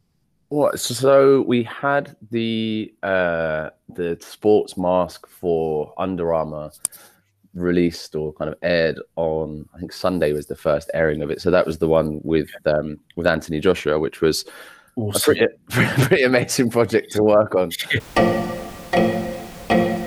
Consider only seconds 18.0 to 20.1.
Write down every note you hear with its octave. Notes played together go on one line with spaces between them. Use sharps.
A2 F3 D4 D5
A2 F3
A2 F3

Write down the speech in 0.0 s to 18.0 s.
what? So we had the uh, the sports mask for Under Armour released or kind of aired on I think Sunday was the first airing of it. So that was the one with um, with Anthony Joshua, which was awesome. a pretty, pretty amazing project to work on.